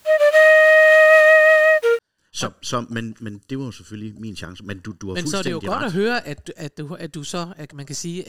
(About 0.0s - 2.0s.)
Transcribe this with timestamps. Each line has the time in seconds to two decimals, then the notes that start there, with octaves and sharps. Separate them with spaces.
0.06 D#5
0.19 D5
0.32 D#5
1.83 A#4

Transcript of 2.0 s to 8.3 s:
Så, så, men, men det var jo selvfølgelig min chance. Men du, du har Men så er det jo fuldstændig godt ret. at høre, at, at, du, at du så, at man kan sige,